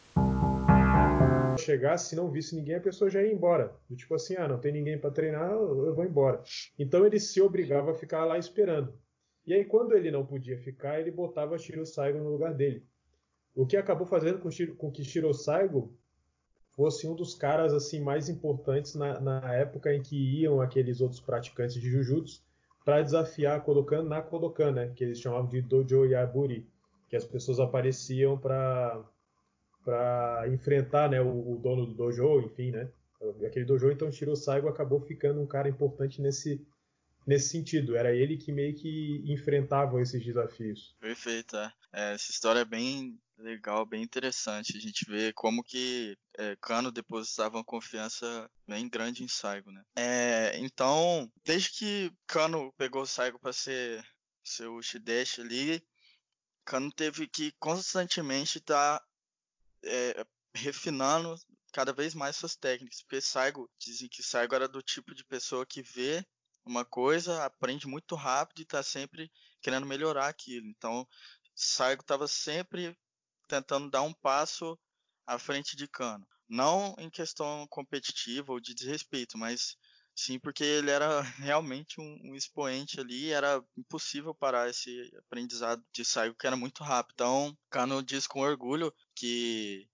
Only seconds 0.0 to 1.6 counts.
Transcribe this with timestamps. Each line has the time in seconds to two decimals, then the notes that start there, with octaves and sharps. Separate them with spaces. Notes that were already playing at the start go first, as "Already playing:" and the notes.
0.16 C2
0.42 C2
0.68 C2
0.94 D2
1.20 C3